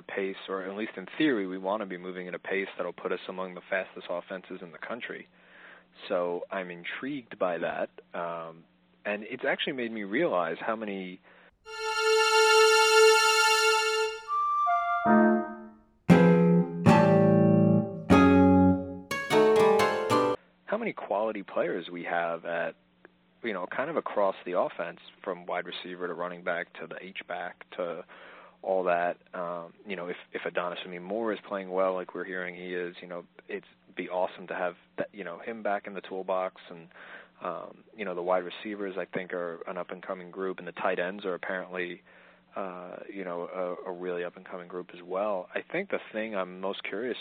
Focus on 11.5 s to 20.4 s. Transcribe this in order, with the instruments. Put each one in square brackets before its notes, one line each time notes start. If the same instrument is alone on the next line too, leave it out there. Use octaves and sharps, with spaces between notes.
[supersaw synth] A4 F6
[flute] D6
[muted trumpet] F5
[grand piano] A3 F4 [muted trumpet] D#4
[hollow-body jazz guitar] F3 C4 G#4 B4
A2 E3 G3 C#4 G4 A5
F#2 C#4 G#4 G#5
[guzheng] C#5
A3 D#4 F#4 F#5
G3 G#3
F4 A4 C5 C#5 F#5
B2 D4 G4 C6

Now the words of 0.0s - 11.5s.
a pace or at least in theory we want to be moving at a pace that'll put us among the fastest offenses in the country. So i'm intrigued by that um and it's actually made me realize how many